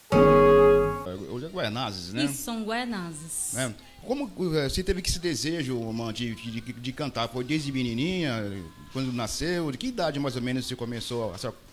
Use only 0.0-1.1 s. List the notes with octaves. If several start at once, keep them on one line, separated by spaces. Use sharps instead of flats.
G1 D#3 B3 C#4 G#4